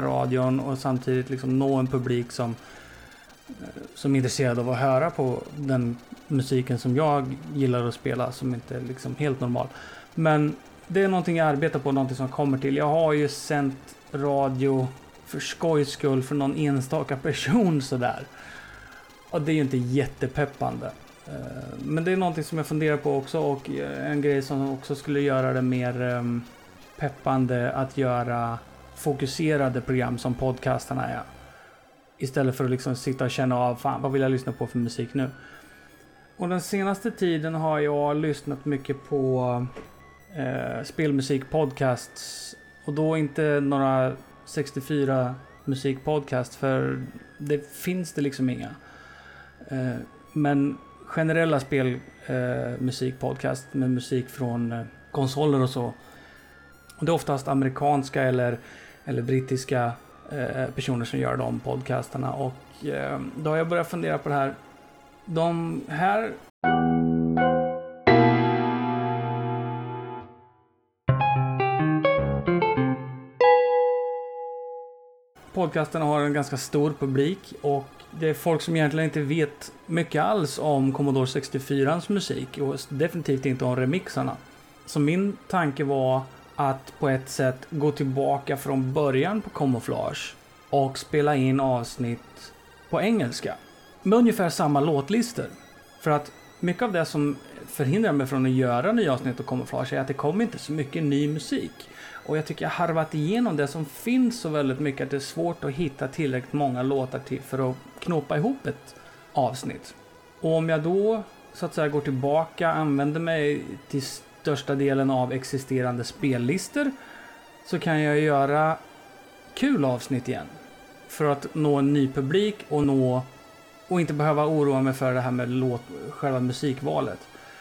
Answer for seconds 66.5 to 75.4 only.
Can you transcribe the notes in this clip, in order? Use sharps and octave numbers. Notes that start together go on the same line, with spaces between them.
E2 G4 F#5
C5 F#5
B2 A#3 E4 G4 B6
C3
G#5
C3
G4
D#3
C#5
C#2
F3
A4
C3
B4 G#5